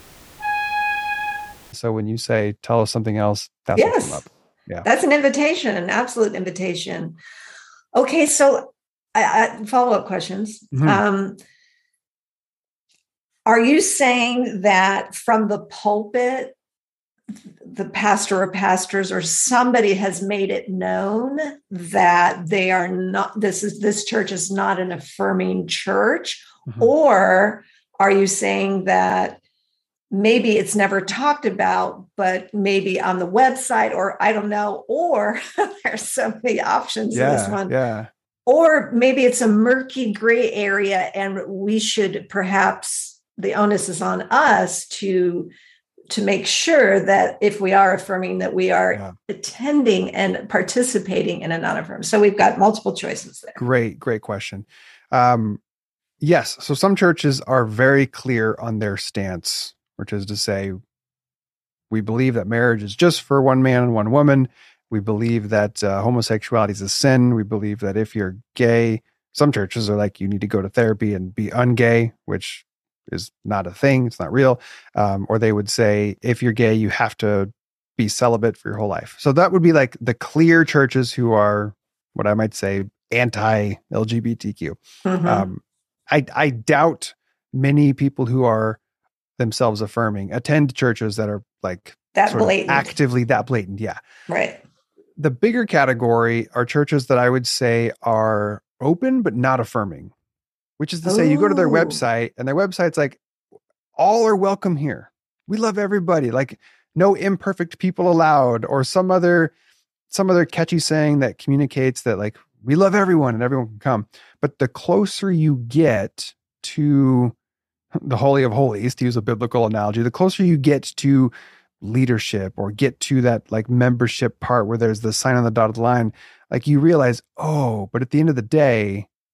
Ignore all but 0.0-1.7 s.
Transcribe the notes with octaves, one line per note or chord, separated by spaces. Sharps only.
G#5